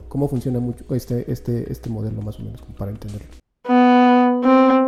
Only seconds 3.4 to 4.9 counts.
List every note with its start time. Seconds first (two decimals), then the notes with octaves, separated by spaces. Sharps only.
3.67 B3
4.44 C4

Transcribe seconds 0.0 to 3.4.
¿Cómo funciona mucho este, este, este modelo más o menos para entenderlo?